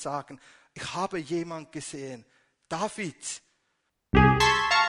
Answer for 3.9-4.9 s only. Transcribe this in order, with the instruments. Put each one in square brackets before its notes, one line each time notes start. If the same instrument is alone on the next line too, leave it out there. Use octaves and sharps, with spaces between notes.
[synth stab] C2 G4 G#4
A5 C6 C#6 E6 G#6 B6
F5 A5 A#5 C#6